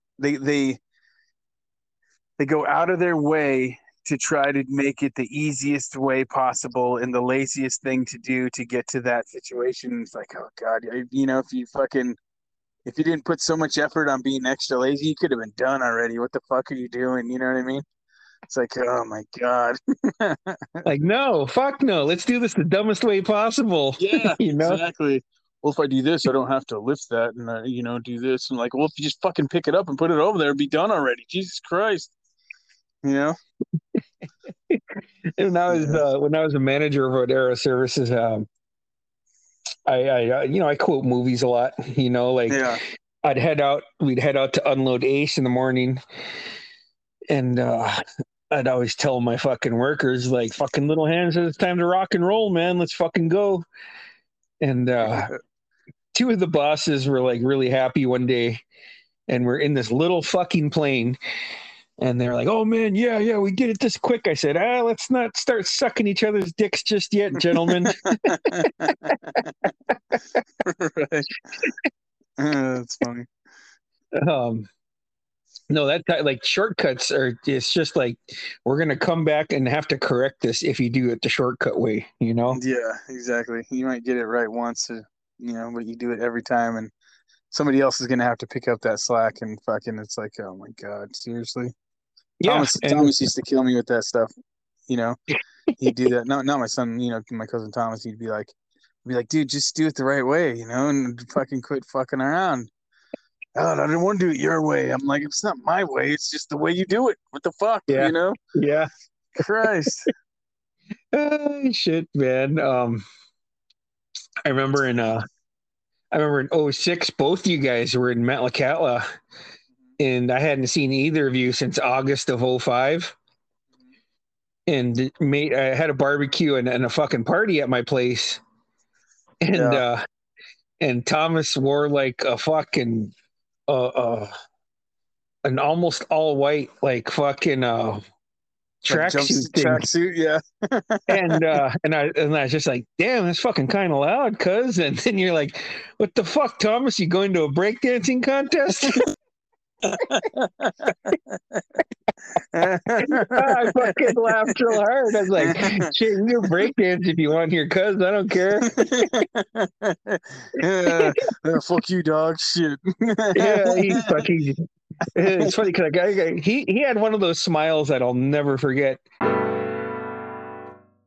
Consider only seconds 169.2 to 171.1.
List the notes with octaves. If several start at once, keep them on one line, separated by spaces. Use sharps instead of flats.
G2 B2 A3 B3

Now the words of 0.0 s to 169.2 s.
they they they go out of their way to try to make it the easiest way possible and the laziest thing to do to get to that situation. It's like, oh god, you know, if you fucking if you didn't put so much effort on being extra lazy, you could have been done already. What the fuck are you doing? You know what I mean? It's like, oh my god. Like, no, fuck no. Let's do this the dumbest way possible. Yeah, You know? exactly. Well, if I do this, I don't have to lift that, and uh, you know, do this. And like, well, if you just fucking pick it up and put it over there, it'd be done already. Jesus Christ. You know? when I was uh, when I was a manager of Rodera Services, um, I, I uh, you know I quote movies a lot. You know, like Yeah. I'd head out, we'd head out to unload Ace in the morning, and uh, I'd always tell my fucking workers like, "Fucking little hands, it's time to rock and roll, man. Let's fucking go." And uh, two of the bosses were like really happy one day, and we're in this little fucking plane. And they're like, "Oh man, yeah, yeah, we did it this quick." I said, "Ah, let's not start sucking each other's dicks just yet, gentlemen." right. Uh, that's funny. um, no, that like shortcuts are. It's just like we're gonna come back and have to correct this if you do it the shortcut way. You know? Yeah, exactly. You might get it right once, uh, you know, but you do it every time, and somebody else is gonna have to pick up that slack. And fucking, it's like, oh my god, seriously. Thomas, and- Thomas used to kill me with that stuff. You know, he'd do that. Not, not my son. You know, my cousin Thomas. He'd be like, be like, dude, just do it the right way. You know, and fucking quit fucking around. Oh, I didn't want to do it your way. I'm like, it's not my way. It's just the way you do it. What the fuck? Yeah. You know, yeah. Christ. Shit, man. Um, I remember in uh, I remember in 06, both you guys were in Metlakatla, and I hadn't seen either of you since August of 05. And made I had a barbecue and, and a fucking party at my place, and Yeah. uh, and Thomas wore like a fucking uh, uh an almost all white like fucking uh Like tracksuit thing Tracksuit, yeah. and uh and I and I was just like, damn, that's fucking kind of loud, cuz. And then you're like, what the fuck, Thomas? You going to a breakdancing contest? I fucking laughed real hard. I was like, shit, you can break dance if you want here, cuz I don't care. yeah, yeah, fuck you, dog. Shit. yeah, he's fucking. It's funny because guy, he he had one of those smiles that I'll never forget.